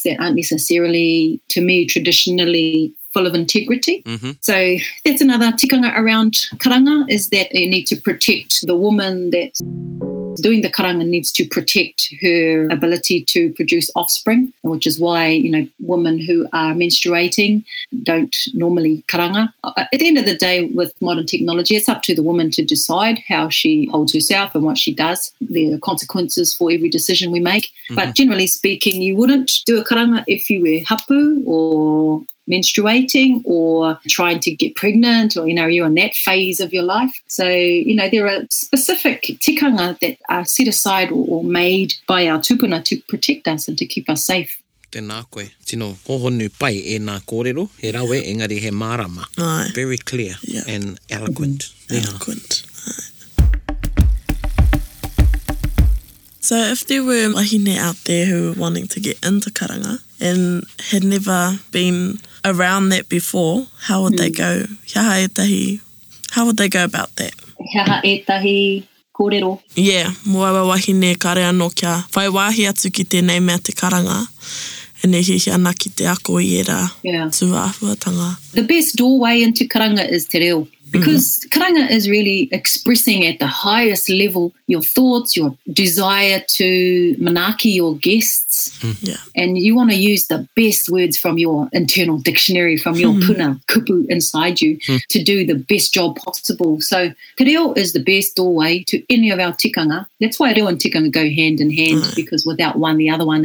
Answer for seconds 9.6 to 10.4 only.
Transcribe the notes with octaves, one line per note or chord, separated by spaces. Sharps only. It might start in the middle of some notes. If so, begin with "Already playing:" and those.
Already playing: C#3 F3 B3 F4
F#3 C#4 G#4 B4